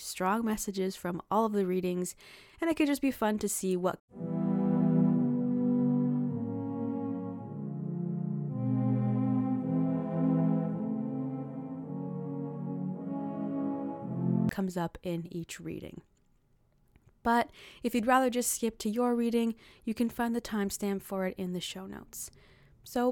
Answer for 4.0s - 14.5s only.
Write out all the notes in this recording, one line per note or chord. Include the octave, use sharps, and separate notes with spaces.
E3 G3 B3
D3 G3 B3
A2 F#3 A#3 C#4
D3 F3 G#3
B2 G#3 C4
E3 G#3 C4
C#3 E3 A3 C4
D3 F#3 A#3 C#4
E3 G#3 C#4
C3 F3 A3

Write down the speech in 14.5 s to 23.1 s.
comes up in each reading. But if you'd rather just skip to your reading, you can find the timestamp for it in the show notes. So